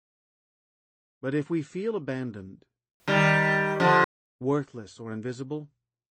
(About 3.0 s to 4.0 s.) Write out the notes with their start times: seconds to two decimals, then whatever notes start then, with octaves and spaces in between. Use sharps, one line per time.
3.08 D#3 G3
3.80 D3 F3